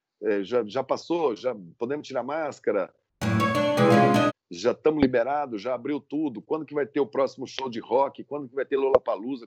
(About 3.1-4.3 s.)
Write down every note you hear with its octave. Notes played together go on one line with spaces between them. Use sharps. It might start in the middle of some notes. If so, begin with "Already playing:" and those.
F#2 A2
C#5
D4
C3 E3 G#3
G#3 C#4 F4
D4 D#5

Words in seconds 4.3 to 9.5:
já estamos liberados, já abriu tudo. Quando que vai ter o próximo show de rock? Quando que vai ter Lollapalooza?